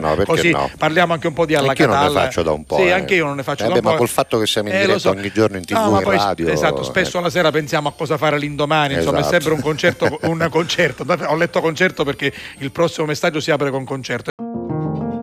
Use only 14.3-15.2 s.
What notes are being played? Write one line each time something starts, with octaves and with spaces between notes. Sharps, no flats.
A#3
F2
D#3
F1
A#3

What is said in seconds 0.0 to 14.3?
no, così no? parliamo anche un po' di alla Anch'io non ne faccio da un po', Sì, eh. anche io non ne faccio Eh da beh, un po'. ma col fatto che siamo in Eh, diretta so. ogni giorno in TV, No, poi, radio, Esatto, spesso eh. la sera pensiamo a cosa fare l'indomani. Insomma, Esatto. è sempre un concerto. Un concerto. Ho letto concerto perché il prossimo messaggio si apre con concerto.